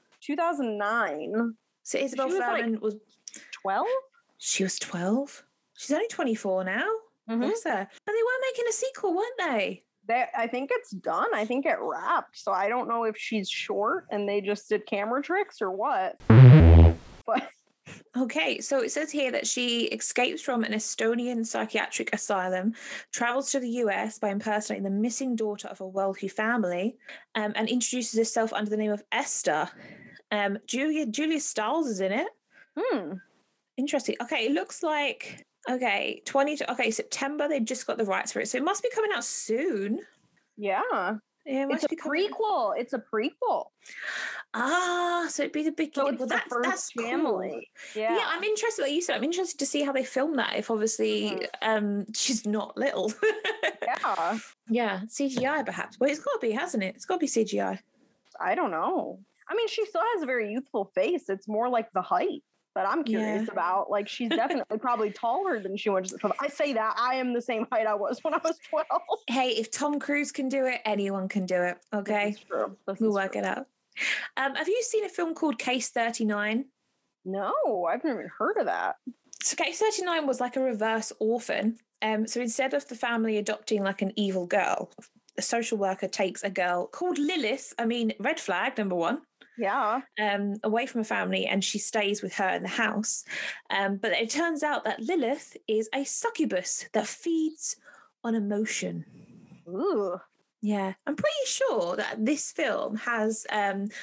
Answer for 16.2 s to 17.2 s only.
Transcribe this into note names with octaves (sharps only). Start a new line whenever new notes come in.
A2
C3
B2
D#3
E2